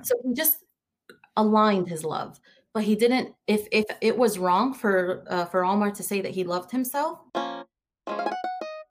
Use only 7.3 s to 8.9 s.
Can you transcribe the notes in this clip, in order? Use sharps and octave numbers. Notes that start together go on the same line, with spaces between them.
F3 A#3 C#4
F3 G#3 C#4
F5
G#5
F#5
F#5
D#5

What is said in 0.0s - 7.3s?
So he just aligned his love, but he didn't. If if it was wrong for uh, for Omar to say that he loved himself,